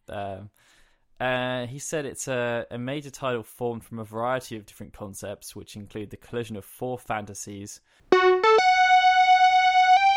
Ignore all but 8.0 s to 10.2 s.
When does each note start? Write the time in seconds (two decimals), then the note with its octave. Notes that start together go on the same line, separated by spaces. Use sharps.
8.12 F#4
8.43 A4
8.58 F#5
9.97 G5